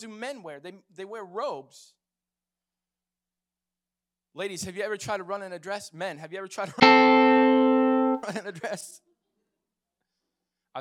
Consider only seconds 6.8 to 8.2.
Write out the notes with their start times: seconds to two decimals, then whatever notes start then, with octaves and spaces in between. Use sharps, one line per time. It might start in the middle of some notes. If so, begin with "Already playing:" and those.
6.82 C4 A4